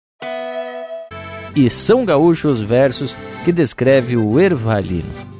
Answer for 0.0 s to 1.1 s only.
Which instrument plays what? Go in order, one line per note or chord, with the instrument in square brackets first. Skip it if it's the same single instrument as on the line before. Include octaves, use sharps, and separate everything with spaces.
[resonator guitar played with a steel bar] B3 [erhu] E5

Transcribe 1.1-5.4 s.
E são gaúchos versos que descreve o Ervalino.